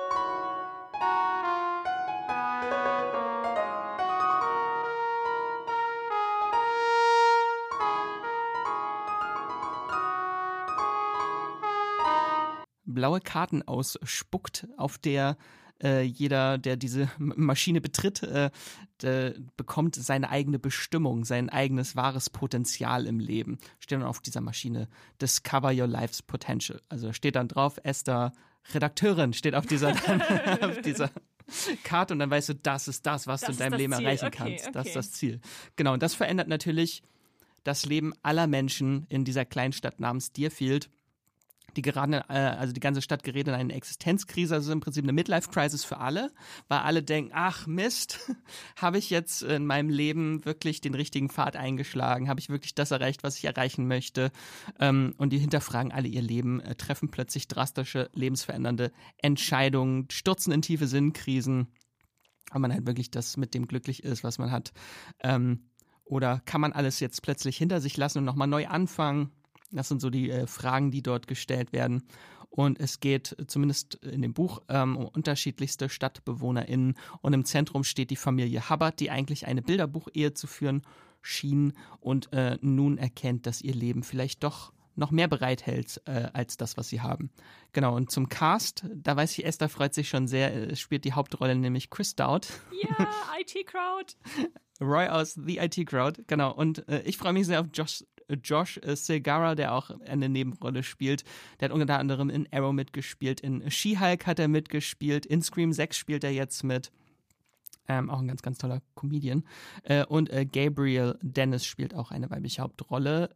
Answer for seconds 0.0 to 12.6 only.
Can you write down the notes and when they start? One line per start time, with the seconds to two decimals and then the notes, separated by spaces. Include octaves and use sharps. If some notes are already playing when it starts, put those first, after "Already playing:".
Already playing: F#4 C#5
0.11 C#6
0.16 B5
0.94 G#5
1.01 F#4 A#5
1.43 F4
1.85 F#5
2.08 G#5
2.29 B3 G#5
2.62 B4
2.71 C#5
2.86 C#5
2.98 B4
3.13 A#3 C#5
3.44 F5
3.56 G#3 D#5
3.98 F#4 F#5
4.09 D#6
4.20 D#6
4.30 C#6
4.41 A#4 C#6
4.83 A#4
5.25 B5
5.67 A#4 A#5
6.10 G#4
6.41 G#5
6.53 A#4 A#5
7.71 C#6
7.80 G#4 B5
8.23 A#4
8.55 B5
8.65 G#4 C#6
9.07 D#6
9.21 F6
9.36 C#6
9.49 B5
9.62 C#6
9.73 B5
9.89 F6
9.92 F#4 D#6
10.68 D#6
10.78 G#4 C#6
11.14 B5
11.20 C#6
11.62 G#4
11.99 A#5
12.04 D#4 B5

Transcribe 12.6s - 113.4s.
blaue Karten ausspuckt, auf der äh, jeder, der diese Maschine betritt, äh, bekommt seine eigene Bestimmung, sein eigenes wahres Potenzial im Leben. Steht dann auf dieser Maschine Discover Your Life's Potential. Also steht dann drauf, Esther Redakteurin steht auf dieser, auf dieser Karte und dann weißt du, das ist das, was das du in deinem Leben Ziel. erreichen okay, kannst. Okay. Das ist das Ziel. Genau, und das verändert natürlich das Leben aller Menschen in dieser Kleinstadt namens Deerfield die gerade, äh, also die ganze Stadt gerät in eine Existenzkrise, also im Prinzip eine Midlife-Crisis für alle, weil alle denken, ach Mist, habe ich jetzt in meinem Leben wirklich den richtigen Pfad eingeschlagen, habe ich wirklich das erreicht, was ich erreichen möchte ähm, und die hinterfragen alle ihr Leben, äh, treffen plötzlich drastische, lebensverändernde Entscheidungen, stürzen in tiefe Sinnkrisen, weil man halt wirklich das mit dem glücklich ist, was man hat. Ähm, oder kann man alles jetzt plötzlich hinter sich lassen und nochmal neu anfangen? Das sind so die äh, Fragen, die dort gestellt werden. Und es geht zumindest in dem Buch ähm, um unterschiedlichste StadtbewohnerInnen. Und im Zentrum steht die Familie Hubbard, die eigentlich eine Bilderbuchehe zu führen schien und äh, nun erkennt, dass ihr Leben vielleicht doch noch mehr bereithält äh, als das, was sie haben. Genau, und zum Cast, da weiß ich, Esther freut sich schon sehr, es spielt die Hauptrolle nämlich Chris Dowd. Ja, IT Crowd. Roy aus The IT Crowd, genau. Und äh, ich freue mich sehr auf Josh Josh Segarra, der auch eine Nebenrolle spielt. Der hat unter anderem in Arrow mitgespielt, in She-Hulk hat er mitgespielt, in Scream 6 spielt er jetzt mit. Ähm, auch ein ganz, ganz toller Comedian. Äh, und äh, Gabriel Dennis spielt auch eine weibliche Hauptrolle.